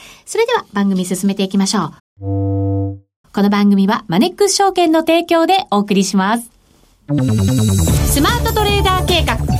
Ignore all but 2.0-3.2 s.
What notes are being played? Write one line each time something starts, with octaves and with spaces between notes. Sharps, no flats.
G2